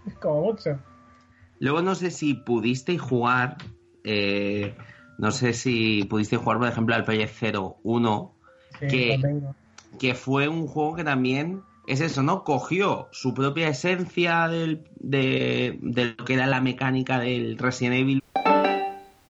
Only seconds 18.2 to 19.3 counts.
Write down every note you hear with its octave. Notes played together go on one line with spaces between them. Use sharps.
G5
G3 D4 A4 A5
G4 G5